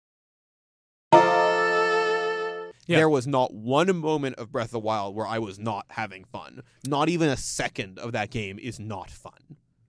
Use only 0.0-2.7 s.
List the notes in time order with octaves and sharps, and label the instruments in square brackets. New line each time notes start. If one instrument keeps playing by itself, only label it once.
[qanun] F3 [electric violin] A4 [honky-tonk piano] D#5 F5 D6 [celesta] A#5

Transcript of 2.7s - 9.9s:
Yeah. There was not one moment of Breath of the Wild where I was not having fun. Not even a second of that game is not fun.